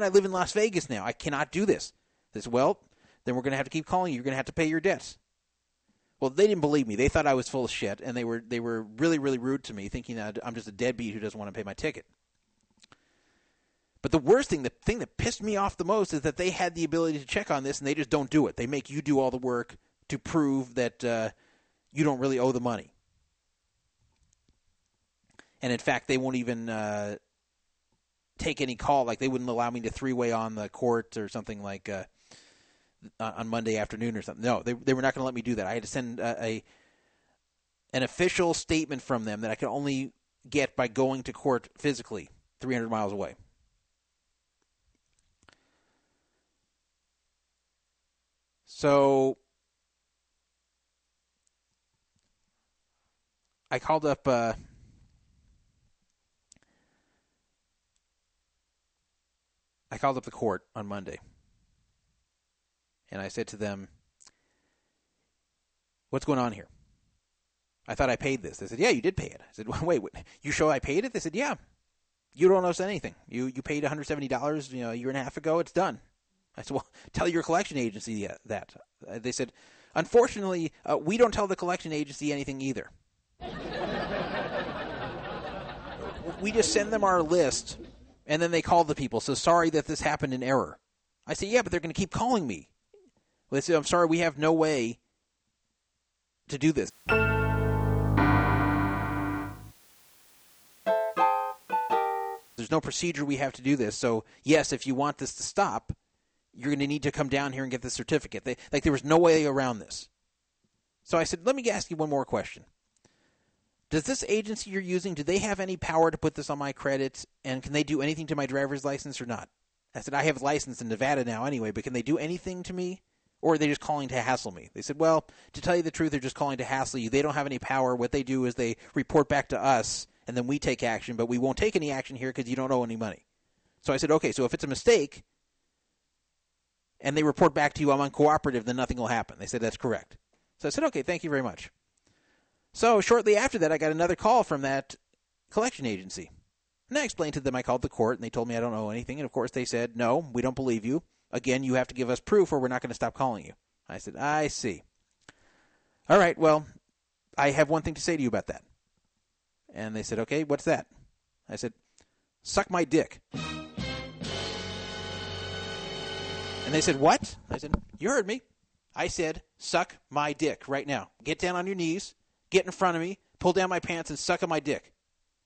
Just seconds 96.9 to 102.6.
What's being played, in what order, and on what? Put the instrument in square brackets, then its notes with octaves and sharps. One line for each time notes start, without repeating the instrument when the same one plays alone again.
[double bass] G#1 [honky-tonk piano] A3 F6 E7
[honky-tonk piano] C2 G2
[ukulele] A4 C5 E5
G#4 C5 G5 A5
B4 A5
G4 A#4 D#5 A5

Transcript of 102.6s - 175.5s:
There's no procedure we have to do this. So, yes, if you want this to stop, you're going to need to come down here and get the certificate. They, like, there was no way around this. So I said, let me ask you one more question. Does this agency you're using, do they have any power to put this on my credit? And can they do anything to my driver's license or not? I said, I have a license in Nevada now anyway, but can they do anything to me? Or are they just calling to hassle me? They said, well, to tell you the truth, they're just calling to hassle you. They don't have any power. What they do is they report back to us, and then we take action, but we won't take any action here because you don't owe any money. So I said, okay, so if it's a mistake, and they report back to you I'm uncooperative, then nothing will happen. They said, that's correct. So I said, okay, thank you very much. So shortly after that, I got another call from that collection agency. And I explained to them I called the court, and they told me I don't owe anything. And of course, they said, no, we don't believe you. Again, you have to give us proof or we're not going to stop calling you. I said, I see. All right, well, I have one thing to say to you about that. And they said, okay, what's that? I said, suck my dick. And they said, what? I said, you heard me. I said, suck my dick right now. Get down on your knees, get in front of me, pull down my pants, and suck on my dick.